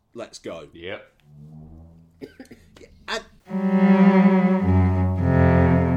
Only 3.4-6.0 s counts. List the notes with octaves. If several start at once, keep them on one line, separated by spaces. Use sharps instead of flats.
F#3 G3
F#2
F2 C3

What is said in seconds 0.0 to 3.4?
Let's go. yep. And,